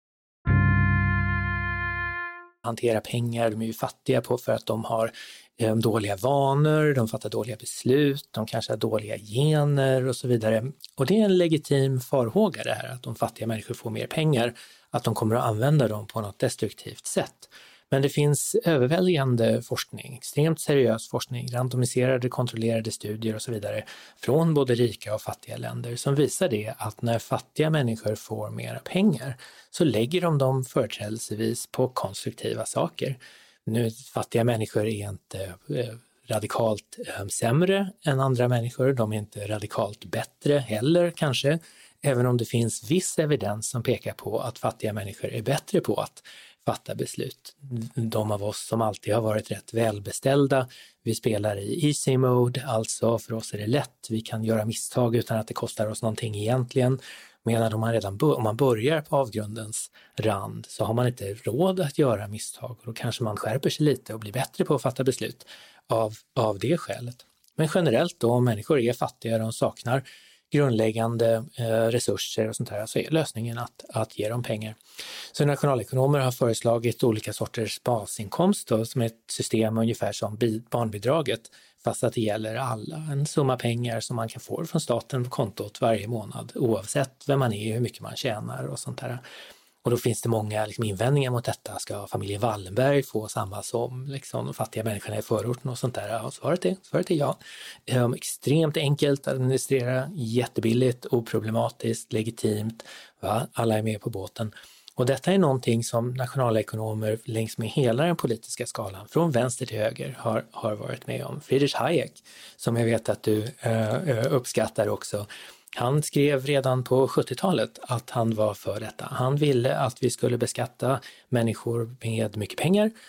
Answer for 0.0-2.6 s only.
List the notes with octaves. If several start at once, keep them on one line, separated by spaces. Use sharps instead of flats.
C2 G2 C#3 F4